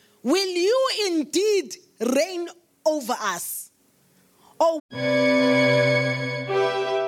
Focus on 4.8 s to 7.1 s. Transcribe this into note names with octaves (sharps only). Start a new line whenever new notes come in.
C3 B4 D5 G#6 C#7
G4 B4 E5